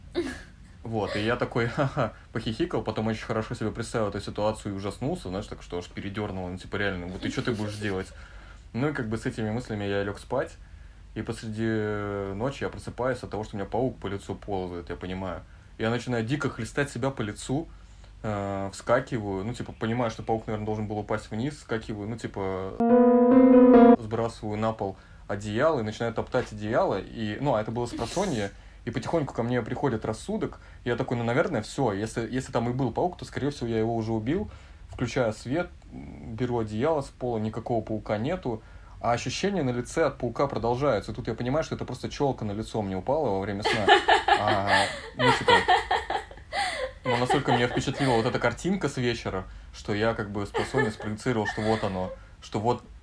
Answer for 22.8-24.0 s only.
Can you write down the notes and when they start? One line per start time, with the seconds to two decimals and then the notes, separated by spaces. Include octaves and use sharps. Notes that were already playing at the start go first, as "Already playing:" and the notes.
Already playing: A#3
22.89 B3
23.31 C4
23.52 B3
23.74 A#3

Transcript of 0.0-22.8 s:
Вот, и я такой, ха-ха, похихикал, потом очень хорошо себе представил эту ситуацию и ужаснулся, знаешь, так что аж передернул, ну, типа, реально, вот и что ты будешь делать? Ну и как бы с этими мыслями я лег спать. и посреди ночи я просыпаюсь от того, что у меня паук по лицу ползает, я понимаю. Я начинаю дико хлестать себя по лицу, э, вскакиваю, ну, типа, понимаю, что паук, наверное, должен был упасть вниз, вскакиваю, ну, типа,